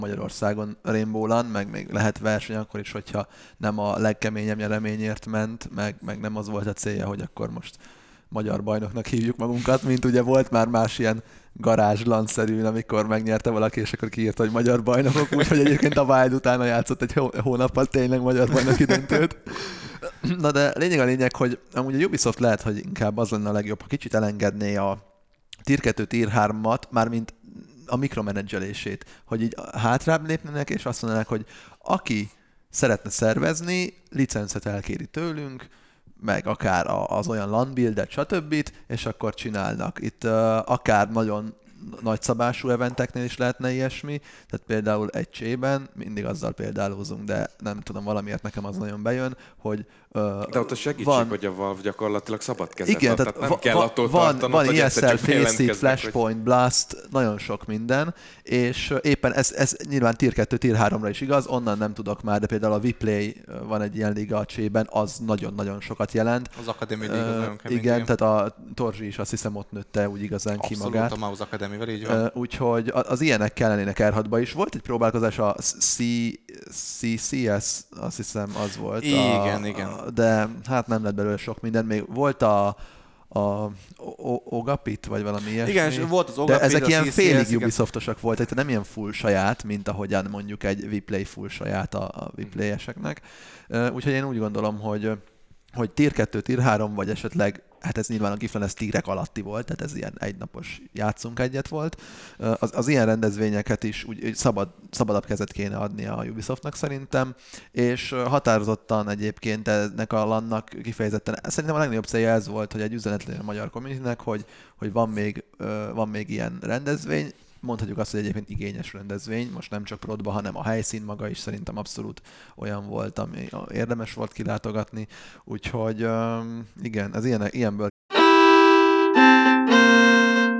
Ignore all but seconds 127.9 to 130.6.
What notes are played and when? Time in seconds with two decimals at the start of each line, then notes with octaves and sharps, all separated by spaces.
128.11 E4 G4
129.15 C4 A5
129.67 A#3 C5